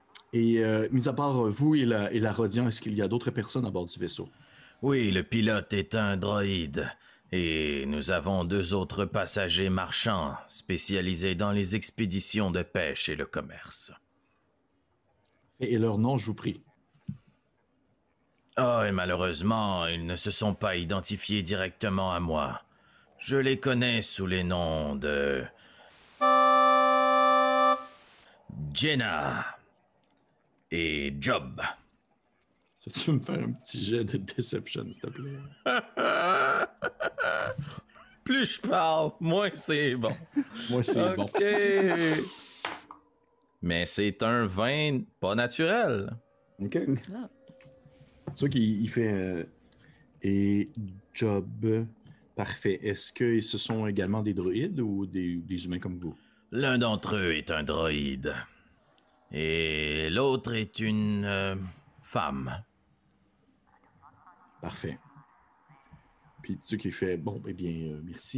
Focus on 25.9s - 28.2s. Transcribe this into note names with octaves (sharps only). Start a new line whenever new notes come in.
C4 D5 D6